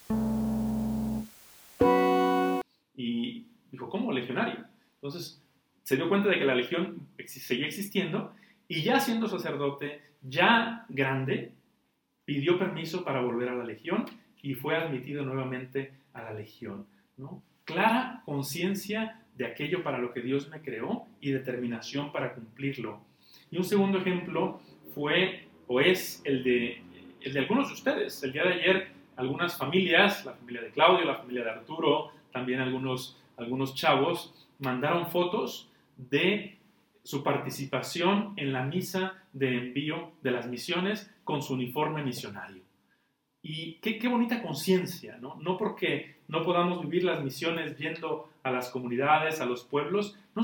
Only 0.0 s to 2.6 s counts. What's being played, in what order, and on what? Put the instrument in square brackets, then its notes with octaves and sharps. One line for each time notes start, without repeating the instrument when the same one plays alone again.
[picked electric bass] C2 A3
[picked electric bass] F#3 C#4 [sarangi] F#4 [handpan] B4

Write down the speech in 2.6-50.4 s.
y dijo, ¿cómo legionario? Entonces se dio cuenta de que la legión seguía existiendo y ya siendo sacerdote, ya grande, pidió permiso para volver a la legión y fue admitido nuevamente a la legión. ¿no? Clara conciencia de aquello para lo que Dios me creó y determinación para cumplirlo. Y un segundo ejemplo fue o es el de, el de algunos de ustedes. El día de ayer algunas familias, la familia de Claudio, la familia de Arturo, también algunos, algunos chavos, mandaron fotos de su participación en la misa de envío de las misiones con su uniforme misionario. Y qué, qué bonita conciencia, ¿no? No porque no podamos vivir las misiones viendo a las comunidades, a los pueblos, no